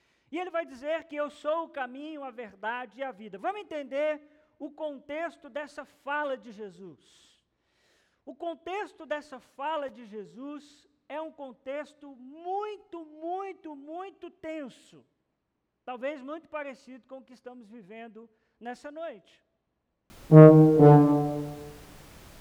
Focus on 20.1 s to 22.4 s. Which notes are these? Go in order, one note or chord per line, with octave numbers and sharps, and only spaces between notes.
D#3
D3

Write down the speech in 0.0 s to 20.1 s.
E ele vai dizer que eu sou o caminho, a verdade e a vida. Vamos entender o contexto dessa fala de Jesus. O contexto dessa fala de Jesus é um contexto muito, muito, muito tenso. Talvez muito parecido com o que estamos vivendo nessa noite.